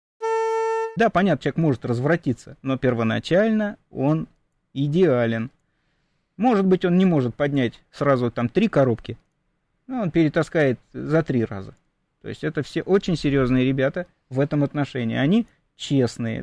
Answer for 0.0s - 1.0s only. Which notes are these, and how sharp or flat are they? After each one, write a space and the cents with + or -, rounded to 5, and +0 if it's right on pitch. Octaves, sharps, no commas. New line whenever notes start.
A4 +35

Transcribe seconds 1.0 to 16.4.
Да, понятно, человек может развратиться, но первоначально он идеален. Может быть, он не может поднять сразу там три коробки, но он перетаскает за три раза. То есть это все очень серьезные ребята в этом отношении. Они честные.